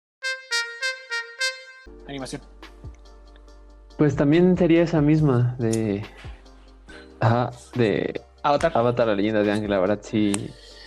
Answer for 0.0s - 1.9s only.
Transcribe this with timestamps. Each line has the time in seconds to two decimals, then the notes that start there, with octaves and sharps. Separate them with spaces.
0.24 C5
0.52 A#4
0.82 C5
1.11 A#4
1.40 C5